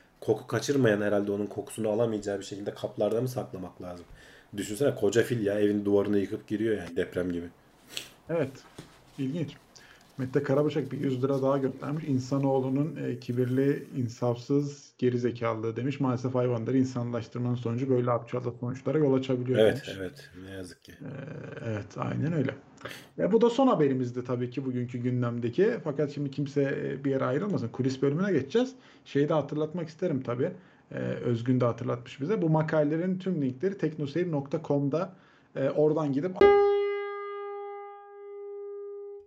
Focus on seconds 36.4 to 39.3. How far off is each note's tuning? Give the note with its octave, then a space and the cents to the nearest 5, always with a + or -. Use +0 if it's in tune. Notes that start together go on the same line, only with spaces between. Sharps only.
G#4 -45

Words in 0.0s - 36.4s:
koku kaçırmayan herhalde onun kokusunu alamayacağı bir şekilde kaplarda mı saklamak lazım? Düşünsene koca fil ya evin duvarını yıkıp giriyor yani deprem gibi. Evet. İlginç. Mete Karabaşak bir 100 lira daha göndermiş. İnsanoğlunun e, kibirli, insafsız, geri demiş. Maalesef hayvanları insanlaştırmanın sonucu böyle aptalca sonuçlara yol açabiliyor Evet demiş. evet ne yazık ki. Ee, Evet, aynen öyle. E, bu da son haberimizdi tabii ki bugünkü gündemdeki. Fakat şimdi kimse e, bir yere ayrılmasın. Kulis bölümüne geçeceğiz. Şeyi de hatırlatmak isterim tabii. Ee, Özgün de hatırlatmış bize. Bu makalelerin tüm linkleri teknoseyir.com'da e, oradan gidip